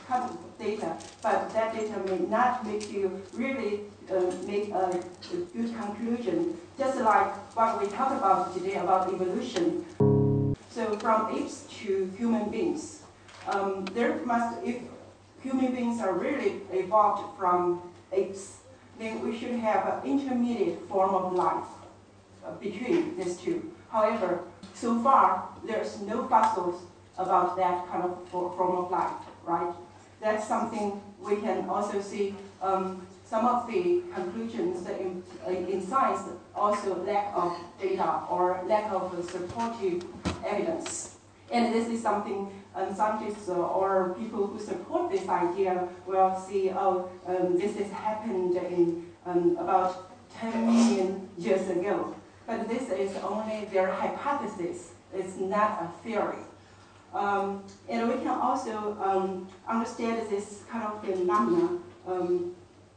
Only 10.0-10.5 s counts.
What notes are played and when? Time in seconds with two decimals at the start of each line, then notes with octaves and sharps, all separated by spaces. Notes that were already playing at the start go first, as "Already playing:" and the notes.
Already playing: G#2 C#3